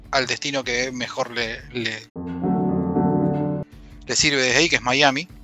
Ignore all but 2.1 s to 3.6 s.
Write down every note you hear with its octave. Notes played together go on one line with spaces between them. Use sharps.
F2
D3 F#3 A3
F2
D3 F#3 A3
D3